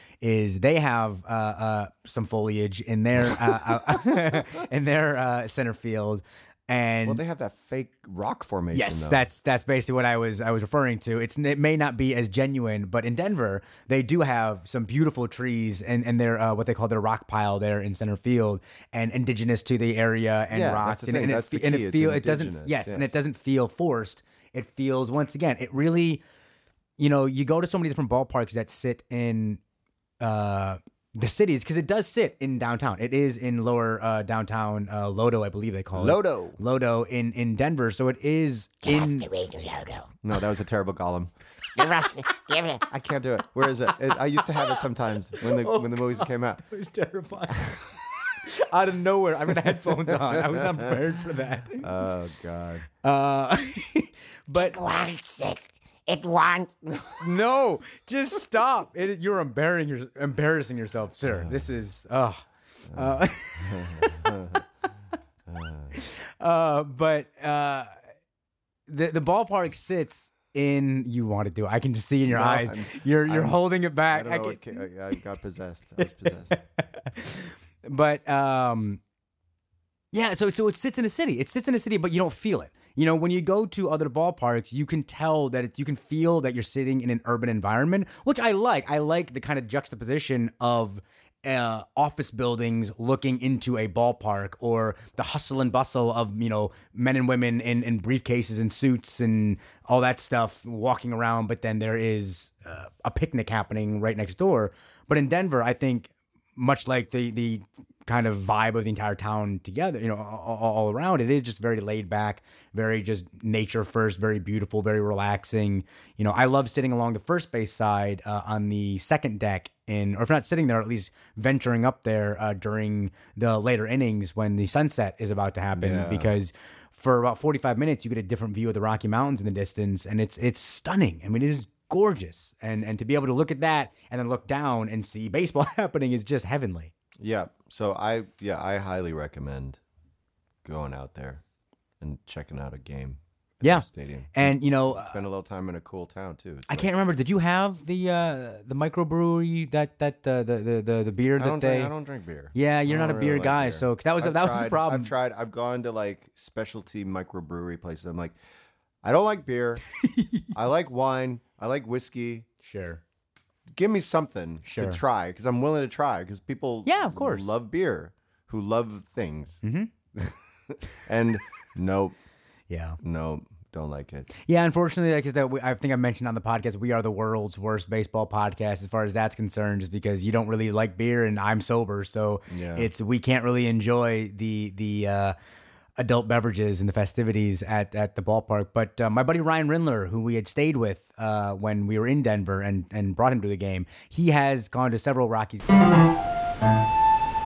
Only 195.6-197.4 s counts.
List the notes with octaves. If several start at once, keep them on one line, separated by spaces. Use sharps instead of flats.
G3 F5
F3 G5
E3 A5
G5
F5
F5
A2 A5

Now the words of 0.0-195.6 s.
is they have uh, uh, some foliage in their uh, uh, in their uh, center field, and Well, they have that fake rock formation. Yes, though. that's that's basically what I was I was referring to. It's it may not be as genuine, but in Denver they do have some beautiful trees and and their uh, what they call their rock pile there in center field and indigenous to the area and Yeah, that's rocks the and, and That's it, the and it feel it doesn't indigenous, yes, and it doesn't feel forced. It feels once again it really you know you go to so many different ballparks that sit in uh the cities because it does sit in downtown. It is in lower uh, downtown uh, Lodo, I believe they call it Lodo. Lodo in in Denver. So it is in Lodo. no, that was a terrible Gollum. Give it, give it. I can't do it. Where is it? it I used to have it sometimes when the when the movies came out. It was terrifying. Out of nowhere, I've got headphones on. I was not prepared for that. Oh God. Uh, but Wants it. It wants. no, just stop. It, you're embarrassing, your, embarrassing yourself, sir. This is, oh. Uh, uh, but uh, the the ballpark sits in. You want to do it? I can just see in your No, eyes. I'm- you're you're I'm- holding it I back. don't I know. What can- ca- I, I got possessed. I was possessed. but um yeah so so it sits in a city it sits in a city but you don't feel it you know when you go to other ballparks you can tell that it, you can feel that you're sitting in an urban environment which i like. I like the kind of juxtaposition of uh, office buildings looking into a ballpark or the hustle and bustle of you know men and women in, in briefcases and suits and all that stuff walking around but then there is uh, a picnic happening right next door. But in denver i think much like the the kind of vibe of the entire town together, you know, all, all around. It is just very laid back, very just nature first, very beautiful, very relaxing. You know, I love sitting along the first base side uh, on the second deck, in or if not sitting there, at least venturing up there uh, during the later innings when the sunset is about to happen, Yeah. because. For about forty-five minutes, you get a different view of the Rocky Mountains in the distance, and it's it's stunning. I mean, it is gorgeous, and and to be able to look at that and then look down and see baseball happening is just heavenly. Yeah. So I yeah I highly recommend going out there and checking out a game. at Yeah. stadium. And you know, Spend a little time in a cool town too. It's I like- can't remember. Did you have the uh, the microbrewery that that uh, the the the the beer I that don't, they? drink, I don't drink beer. Yeah, you're I not a don't beer like guy, so 'cause that was I've that was the tried- problem. I've tried. I've gone to like specialty microbrewery places. I'm like, I don't like beer. I like wine. I like whiskey. Sure. Give me something Sure. to try because I'm willing to try because people Yeah, of course. love beer who love things. Mm-hmm. and nope, Yeah. nope don't like it. Yeah, unfortunately, like we- I think I mentioned on the podcast, we are the world's worst baseball podcast as far as that's concerned, just because you don't really like beer and I'm sober, so Yeah. it's we can't really enjoy the the uh, adult beverages and the festivities at at the ballpark. But uh, my buddy Ryan Rindler, who we had stayed with uh, when we were in Denver and and brought him to the game, he has gone to several Rockies